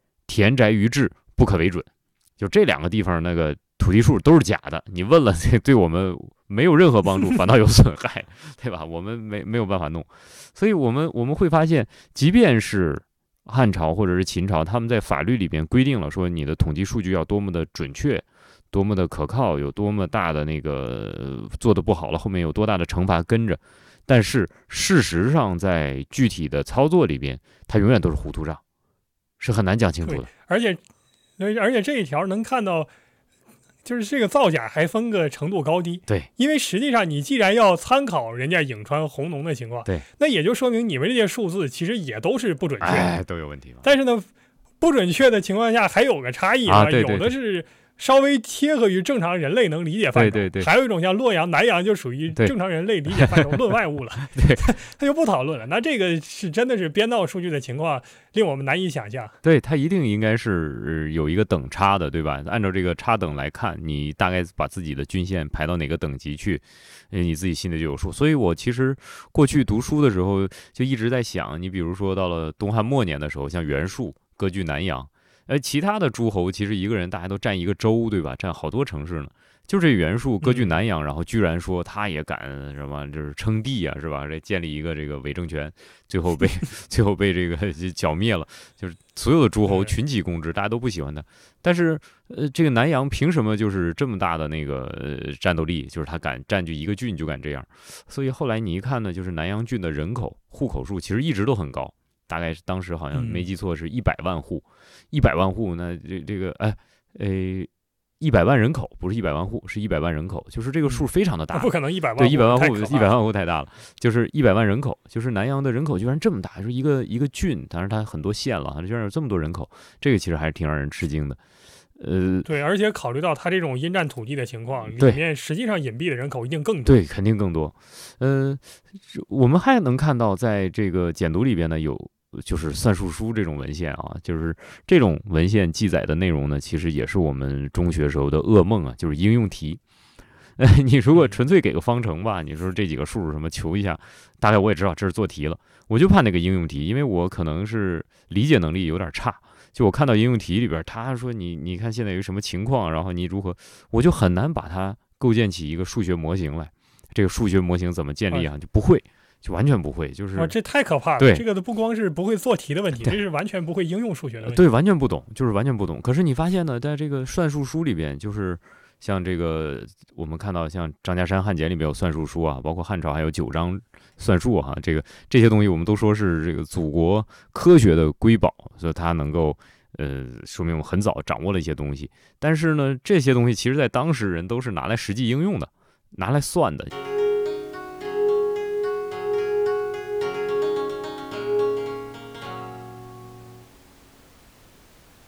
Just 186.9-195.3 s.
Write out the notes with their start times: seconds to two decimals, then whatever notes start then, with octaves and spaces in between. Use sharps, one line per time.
186.91 C#3 F#3 A#4
187.05 G#4
187.18 A#4
187.46 D#4
187.73 F#4
188.01 C#3 F#3 G#4
188.28 C#4
188.56 G#4
188.83 F#4
189.11 A#2 F#3 G#4
189.33 G#4 A#4
189.66 F#4
189.94 G#4
190.21 C#3 F#3 A#4
190.34 G#4
190.48 C#4
190.62 D#4
190.76 C#4
190.89 C#4
191.04 D#4
191.18 C#4
191.31 A#2 G#3 A#3
191.59 C#4
191.77 A#3
191.86 C#4
192.14 A#3
192.34 A#3
192.41 A#2 F#3 C#4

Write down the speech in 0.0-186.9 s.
田宅于志不可为准。就这两个地方那个土地数都是假的，你问了这对我们没有任何帮助， 反倒有损害，对吧？我们没没有办法弄，所以我们我们会发现，即便是汉朝或者是秦朝，他们在法律里边规定了说你的统计数据要多么的准确。多么的可靠，有多么大的那个做的不好了，后面有多大的惩罚跟着。但是事实上，在具体的操作里边，它永远都是糊涂账，是很难讲清楚的。而且，而且这一条能看到，就是这个造假还分个程度高低。对，因为实际上你既然要参考人家颍川红农的情况，对，那也就说明你们这些数字其实也都是不准确，都有问题。但是呢，不准确的情况下还有个差异啊，有的是。稍微贴合于正常人类能理解范畴，对对对。还有一种像洛阳、南阳，就属于正常人类理解范畴 论外物了， 对，他就不讨论了。那这个是真的是编造数据的情况，令我们难以想象。对他一定应该是有一个等差的，对吧？按照这个差等来看，你大概把自己的均线排到哪个等级去，你自己心里就有数。所以我其实过去读书的时候就一直在想，你比如说到了东汉末年的时候，像袁术割据南阳。呃，其他的诸侯其实一个人大家都占一个州，对吧？占好多城市呢。就这袁术割据南阳，然后居然说他也敢什么，就是称帝啊，是吧？这建立一个这个伪政权，最后被最后被这个剿灭了。就是所有的诸侯群起攻之，大家都不喜欢他。但是，呃，这个南阳凭什么就是这么大的那个呃战斗力？就是他敢占据一个郡就敢这样。所以后来你一看呢，就是南阳郡的人口户口数其实一直都很高，大概是当时好像没记错是一百万户，一百万户，那这这个哎诶。一百万人口不是一百万户，是一百万人口，就是这个数非常的大。不可能一百万对一百万户，一百万户太大了。就是一百万人口，就是南阳的人口居然这么大，就是一个一个郡，当然它很多县了，它居然有这么多人口，这个其实还是挺让人吃惊的。呃，对，而且考虑到它这种阴占土地的情况，里面实际上隐蔽的人口一定更多。对，肯定更多。呃，我们还能看到，在这个简牍里边呢有。就是算术书这种文献啊，就是这种文献记载的内容呢，其实也是我们中学时候的噩梦啊，就是应用题。你如果纯粹给个方程吧，你说这几个数什么求一下，大概我也知道这是做题了。我就怕那个应用题，因为我可能是理解能力有点差。就我看到应用题里边，他说你你看现在有什么情况，然后你如何，我就很难把它构建起一个数学模型来。这个数学模型怎么建立啊？就不会。就完全不会，就是啊，这太可怕了。对，这个不光是不会做题的问题， 这是完全不会应用数学的问题。对，完全不懂，就是完全不懂。可是你发现呢，在这个算术书里边，就是像这个我们看到，像张家山汉简里面有算术书啊，包括汉朝还有九章算术哈，这个这些东西我们都说是这个祖国科学的瑰宝，所以它能够呃说明我们很早掌握了一些东西。但是呢，这些东西其实在当时人都是拿来实际应用的，拿来算的。